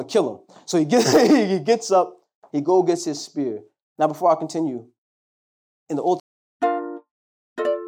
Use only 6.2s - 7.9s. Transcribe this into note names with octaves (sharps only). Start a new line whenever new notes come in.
D4 F4 A#4 F5
F4 A4 D#5
D5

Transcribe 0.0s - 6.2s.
gonna kill him. So he gets he gets up, he go gets his spear. Now, before I continue, in the Old